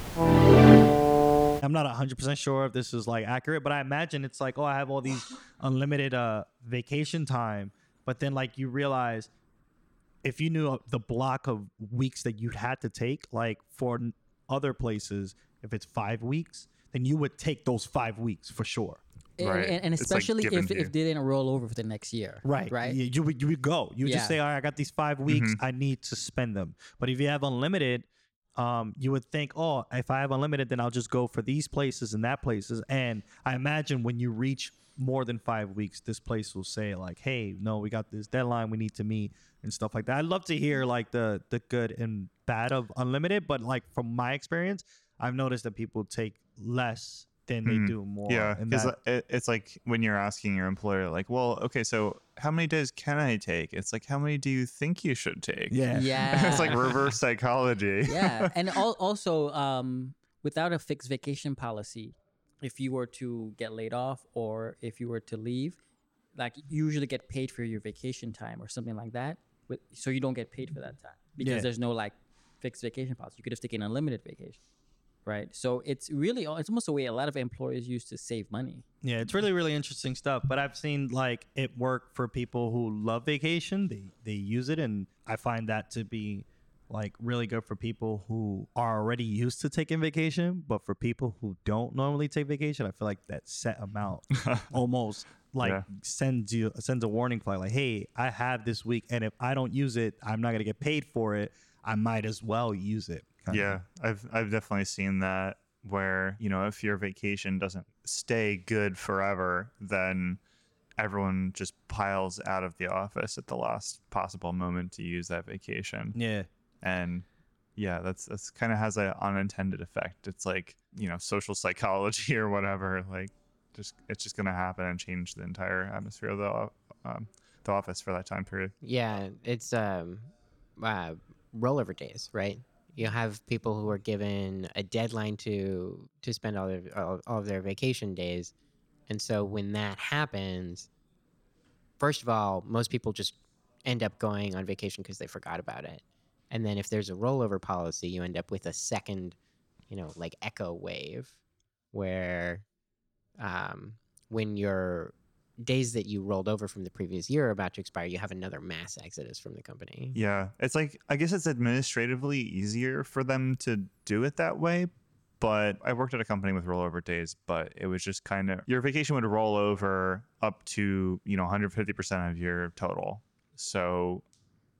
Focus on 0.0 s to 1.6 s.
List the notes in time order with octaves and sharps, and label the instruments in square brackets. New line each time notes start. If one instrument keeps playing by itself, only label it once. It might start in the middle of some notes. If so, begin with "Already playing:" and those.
[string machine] E2 B2 A3 D4 G4 [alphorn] E3
[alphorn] D3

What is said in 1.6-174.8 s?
I'm not 100% sure if this is like accurate, but I imagine it's like, oh, I have all these unlimited uh vacation time, but then like you realize if you knew the block of weeks that you'd had to take, like for other places, if it's 5 weeks, then you would take those 5 weeks for sure. And, Right. and, and It's, like, especially if, to if they didn't roll over for the next year. Right. Right. You, you would you would go. You would just say, all right, I got these five weeks. I need to spend them. But if you have unlimited, um, you would think, oh, if I have unlimited, then I'll just go for these places and that places. And I imagine when you reach more than five weeks, this place will say like, hey, no, we got this deadline we need to meet and stuff like that. I'd love to hear like the the good and bad of unlimited, but like from my experience, I've noticed that people take less than they do more. Yeah, because it's like when you're asking your employer, like, well, okay, so how many days can I take? It's like, how many do you think you should take? yeah. Yeah. it's like reverse psychology. yeah, and al- also um, without a fixed vacation policy, if you were to get laid off or if you were to leave, like you usually get paid for your vacation time or something like that. With, so you don't get paid for that time because Yeah. there's no like fixed vacation policy. You could have taken unlimited vacation, right? So it's really it's almost a way a lot of employers use to save money. Yeah, it's really really interesting stuff. But I've seen like it work for people who love vacation. They they use it, and I find that to be like really good for people who are already used to taking vacation. But for people who don't normally take vacation, I feel like that set amount almost like Yeah. sends you sends a warning flag like, hey, I have this week, and if I don't use it, I'm not gonna get paid for it. I might as well use it. Kind of Yeah, I've I've definitely seen that where, you know, if your vacation doesn't stay good forever, then everyone just piles out of the office at the last possible moment to use that vacation. Yeah. And yeah, that's that's kind of has an unintended effect. It's like, you know, social psychology or whatever, like just it's just going to happen and change the entire atmosphere of the um, the office for that time period. Yeah, it's um, uh, rollover days, right? You have people who are given a deadline to to spend all their all, all of their vacation days, and so when that happens, first of all, most people just end up going on vacation because they forgot about it, and then if there's a rollover policy, you end up with a second, you know, like echo wave, where um, when your days that you rolled over from the previous year are about to expire, you have another mass exodus from the company. Yeah, it's like I guess it's administratively easier for them to do it that way. But I worked at a company with rollover days, but it was just kind of your vacation would roll over up to you know 150 percent of your total. So